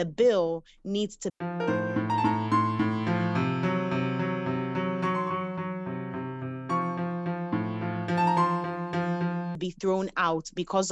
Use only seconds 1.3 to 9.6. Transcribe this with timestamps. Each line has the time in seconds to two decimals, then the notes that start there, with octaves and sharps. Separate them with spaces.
1.40 F3
1.60 A#4
1.67 A2 C5
1.96 A2
2.10 A#5
2.18 A5
2.24 A2 A#5
2.52 A2 C6
2.79 A2
3.07 F3
3.35 C3
3.63 F#3
3.91 C3
4.19 F#3
4.46 C3
4.75 F#3
5.02 F#3 C#6
5.15 C6
5.26 F#3 C#6
5.57 F#3
5.86 C3
6.14 C3
6.42 C3
6.69 F3 C#6
6.97 F3
7.26 F3
7.52 A2
7.81 F3
8.08 F3
8.17 A5
8.27 A#5
8.37 F3 C6
8.64 F3
8.93 F3
9.21 F3